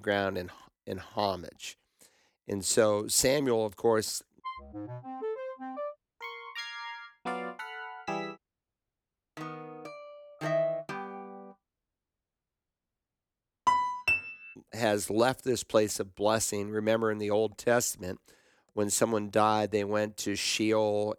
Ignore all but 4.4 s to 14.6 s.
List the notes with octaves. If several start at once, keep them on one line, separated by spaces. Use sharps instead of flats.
C6
C#2
G#2
B2
C4
A4
C5
C4
D5
A#4 C6 C#6
A#5 D6 F6 G#6 C7
F#3 B3 F4 D5 F5
A4 F#5 B5 F6
E3 G3 G#4 E6 B6
D#3 B3
D5
D#3 E3 G#4 D#5 E5
G3 B3 G4
B5
E7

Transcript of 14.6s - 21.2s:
has left this place of blessing. Remember in the Old Testament, when someone died, they went to Sheol.